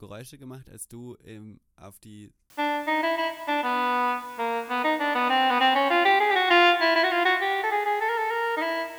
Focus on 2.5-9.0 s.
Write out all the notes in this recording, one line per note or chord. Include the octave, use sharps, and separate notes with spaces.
D4
D#4
E4
E4
D4
B3
A#3
B3
D#4
D4
B3
C4
B3
C4
C#4
F4
G4
G#4
G4
F#4
F4
E4
E4
F#4
F4
F#4
G4
A4
G#4
G#4
A4
A#4
A4
A#4
D#4
E4